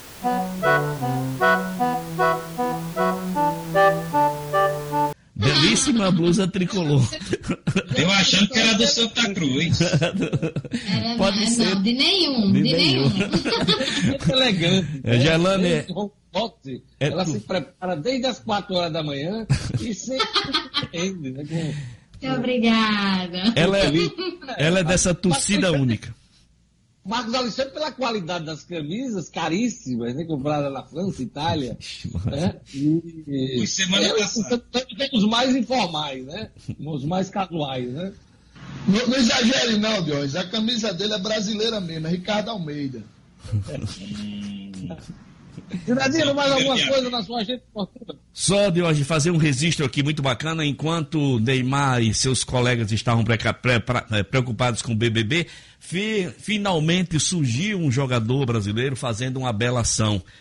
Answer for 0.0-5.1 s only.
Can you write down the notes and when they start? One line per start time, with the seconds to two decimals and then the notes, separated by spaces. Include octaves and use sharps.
0.23 F#3 B3
0.62 D3 F#4 B4 E5
1.01 C3 B3
1.40 F#3 F#4 B4 E5
1.79 E3 B3
2.18 F#4 B4 E5
2.58 E3 B3
2.96 F#3 F#4 B4 E5
3.35 E3 D4
3.75 G4 D5
4.13 D3 D4
4.53 G4 D5
4.92 D4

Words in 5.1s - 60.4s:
Belíssima blusa tricolor. Eu achando que era do Santa Cruz. Era, Pode não, ser. Não, de nenhum, de, de nenhum. Muito elegante. É, Gelane. É, é ela tu... se prepara desde as 4 horas da manhã e sempre entende, né? Muito obrigada. Ela é, ela é dessa torcida única. Marcos Alexandre pela qualidade das camisas, caríssimas, né? Compradas na França, Itália. né? E, Os semana passada. Tem os mais informais, né? Os mais casuais, né? Não, não exagere não, Diógenes. A camisa dele é brasileira mesmo, é Ricardo Almeida. Cidadino, mais alguma coisa na sua agenda esportiva? Só de hoje fazer um registro aqui muito bacana, enquanto Neymar e seus colegas estavam é, preocupados com o BBB, finalmente surgiu um jogador brasileiro fazendo uma bela ação.